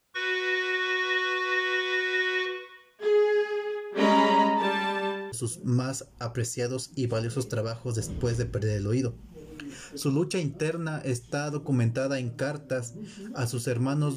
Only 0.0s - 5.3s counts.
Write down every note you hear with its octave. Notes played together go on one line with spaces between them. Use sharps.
F#4 B4 C#6 A#6
G#4
G3 G#3 C#4 D#5 A#5 B5
G3 A5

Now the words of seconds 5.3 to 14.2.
sus más apreciados y valiosos trabajos después de perder el oído. Su lucha interna está documentada en cartas a sus hermanos